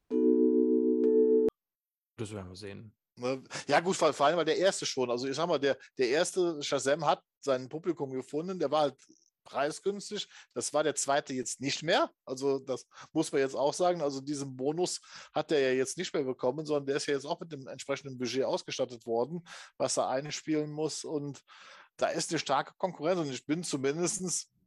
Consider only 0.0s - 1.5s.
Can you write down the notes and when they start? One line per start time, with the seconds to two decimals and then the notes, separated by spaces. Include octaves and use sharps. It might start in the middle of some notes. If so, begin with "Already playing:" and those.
0.11 B3 D#4 F#4 A4
1.04 A4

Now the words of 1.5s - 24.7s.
das werden wir sehen. Ne? Ja, gut, vor allem, weil der erste schon. Also ich sag mal, der, der erste Shazam hat sein Publikum gefunden, der war halt preisgünstig. Das war der zweite jetzt nicht mehr. Also das muss man jetzt auch sagen. Also diesen Bonus hat er ja jetzt nicht mehr bekommen, sondern der ist ja jetzt auch mit dem entsprechenden Budget ausgestattet worden, was er einspielen muss. Und da ist eine starke Konkurrenz. Und ich bin zumindestens